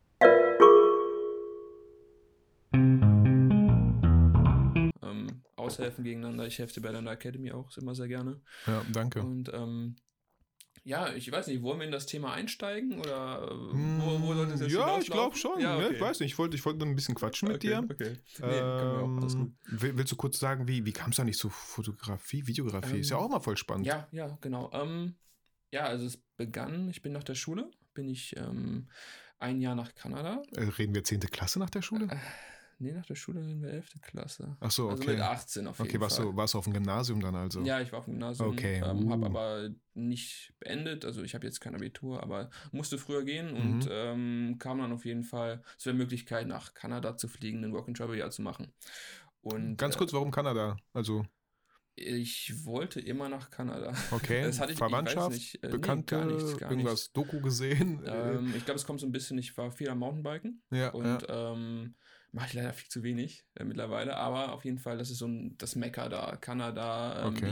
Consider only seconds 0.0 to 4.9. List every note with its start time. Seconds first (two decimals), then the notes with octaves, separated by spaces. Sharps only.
0.21 F4 A#4 B4 D5 E5 F5
0.60 F4 G#4 A#4 C#6 D6
2.74 C3
3.02 G#2
3.25 C3
3.50 G#3
3.68 A#1
4.03 E2
4.34 D#1
4.49 C2
4.76 E3